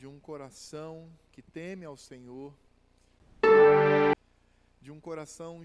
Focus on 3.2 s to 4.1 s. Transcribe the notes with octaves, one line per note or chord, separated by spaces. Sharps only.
D3 G3 D4 G4 A4